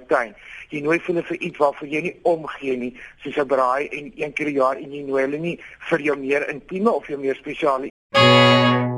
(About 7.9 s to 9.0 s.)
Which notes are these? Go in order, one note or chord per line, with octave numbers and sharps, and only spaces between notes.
B2 G#4 C#5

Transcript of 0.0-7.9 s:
tuin. Jy nooi hulle vir iets waarvoor jy nie omgee nie, soos 'n braai en een keer per jaar en jy nooi hulle nie vir jou meer intieme of jou meer spesiale